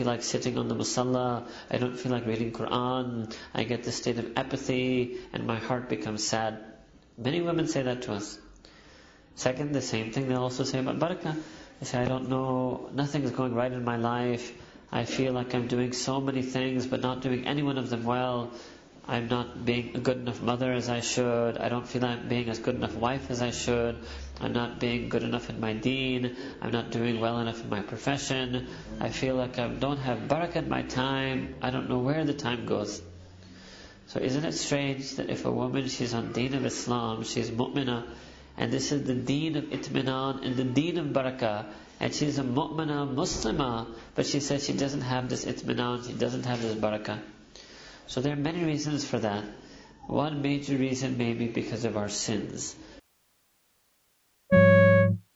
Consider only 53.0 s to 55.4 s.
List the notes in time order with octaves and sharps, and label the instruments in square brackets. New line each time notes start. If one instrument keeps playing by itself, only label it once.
[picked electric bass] G#2 F3 G3 [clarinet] C#5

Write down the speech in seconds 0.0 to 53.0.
like sitting on the musalla, I don't feel like reading Quran, I get this state of apathy, and my heart becomes sad. Many women say that to us. Second, the same thing they'll also say about barakah. They say, I don't know, nothing is going right in my life. I feel like I'm doing so many things, but not doing any one of them well. I'm not being a good enough mother as I should. I don't feel I'm being as good enough wife as I should. I'm not being good enough in my deen. I'm not doing well enough in my profession. I feel like I don't have barakah in my time. I don't know where the time goes. So isn't it strange that if a woman, she's on deen of Islam, she's mu'minah, and this is the deen of itminan and the deen of barakah. And she's a mu'mina, Muslimah, but she says she doesn't have this itminan, she doesn't have this barakah. So there are many reasons for that. One major reason may be because of our sins.